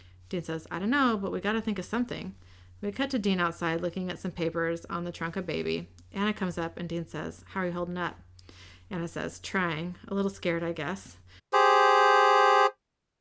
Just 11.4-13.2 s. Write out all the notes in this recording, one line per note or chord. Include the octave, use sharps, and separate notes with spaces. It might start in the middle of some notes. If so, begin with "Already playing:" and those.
G4 G#4 C5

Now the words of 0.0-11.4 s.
Dean says, I don't know, but we got to think of something. We cut to Dean outside looking at some papers on the trunk of baby. Anna comes up and Dean says, How are you holding up? Anna says, Trying. A little scared, I guess.